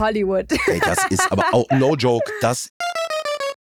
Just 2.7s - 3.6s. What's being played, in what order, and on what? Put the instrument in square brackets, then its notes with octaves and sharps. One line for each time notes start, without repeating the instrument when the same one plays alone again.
[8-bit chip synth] F5
E5
D#5
D5
C#5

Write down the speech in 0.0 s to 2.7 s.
Hollywood. Ey, das ist aber auch no joke. Das